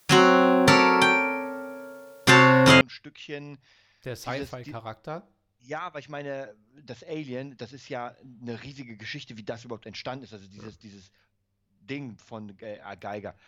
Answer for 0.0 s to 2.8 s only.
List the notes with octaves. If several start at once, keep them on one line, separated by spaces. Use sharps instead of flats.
F#3 C4 F#4
A4 A#4 C#5 D5 E5
G5
C3 F#4 C5 C#5 A5
F2 E4 D#5 F5